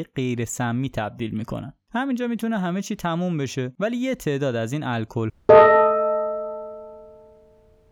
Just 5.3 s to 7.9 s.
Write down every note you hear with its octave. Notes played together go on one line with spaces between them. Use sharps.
A4 D#5